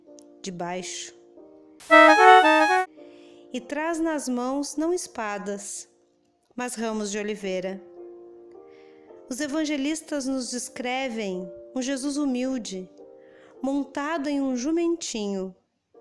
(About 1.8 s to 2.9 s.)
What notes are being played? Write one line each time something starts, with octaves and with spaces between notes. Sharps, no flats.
D#4 E5
G#5
F#4 A4
F#5
D#4 A5
G#5
F#4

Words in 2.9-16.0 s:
e traz nas mãos não espadas, mas ramos de oliveira. Os evangelistas nos descrevem um Jesus humilde, montado em um jumentinho,